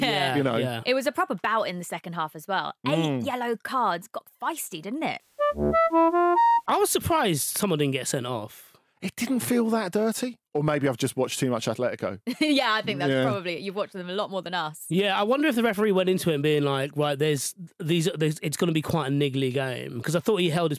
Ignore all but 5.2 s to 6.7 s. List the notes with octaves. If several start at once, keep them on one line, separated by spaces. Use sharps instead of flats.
D5
D2
E5
E4
F4
A#5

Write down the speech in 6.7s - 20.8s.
I was surprised someone didn't get sent off. It didn't feel that dirty. Or maybe I've just watched too much Atletico. yeah, I think that's Yeah. probably You've watched them a lot more than us. Yeah, I wonder if the referee went into it and being like, right, there's these, there's, it's going to be quite a niggly game because I thought he held his